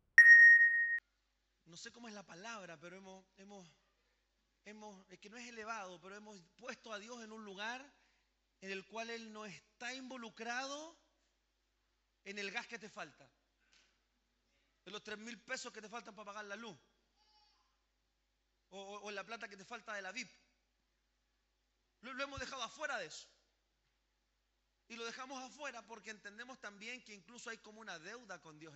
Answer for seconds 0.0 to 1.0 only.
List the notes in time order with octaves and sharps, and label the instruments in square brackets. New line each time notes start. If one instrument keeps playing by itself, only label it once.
[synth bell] A#6